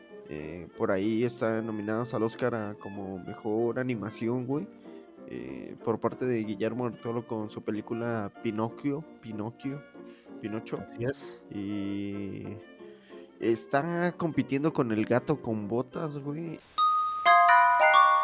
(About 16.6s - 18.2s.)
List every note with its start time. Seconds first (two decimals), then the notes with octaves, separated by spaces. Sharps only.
16.78 D#6
17.26 F5 C6 D#6 G#6
17.48 B5 E6 F#6 A6 A#6 D7
17.80 D#5 G5 A#5 F#6 C7
17.94 C#6 D6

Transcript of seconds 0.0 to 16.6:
eh, por ahí están nominadas al Oscar a como mejor animación, güey. eh, por parte de Guillermo del Toro con su película Pinocchio, Pinocchio, Pinocho. Así es. Y está compitiendo con el gato con botas, güey.